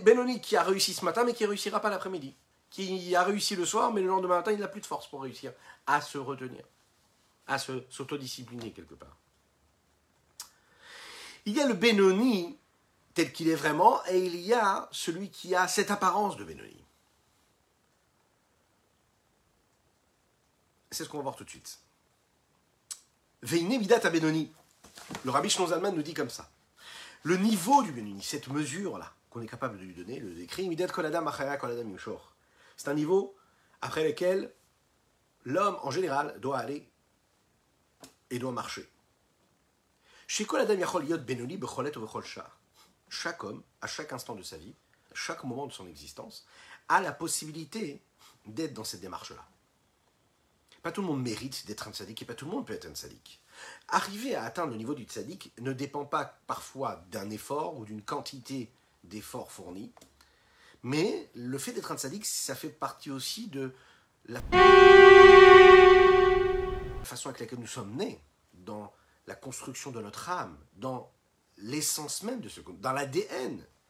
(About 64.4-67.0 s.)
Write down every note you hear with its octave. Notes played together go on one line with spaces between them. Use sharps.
F#4 G4